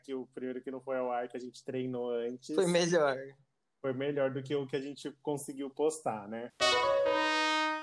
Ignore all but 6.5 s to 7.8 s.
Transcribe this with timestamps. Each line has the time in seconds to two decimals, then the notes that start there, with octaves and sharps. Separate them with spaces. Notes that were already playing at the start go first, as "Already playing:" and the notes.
6.61 F#4 D#5
6.72 B4
6.83 C#5
7.06 D#4 B4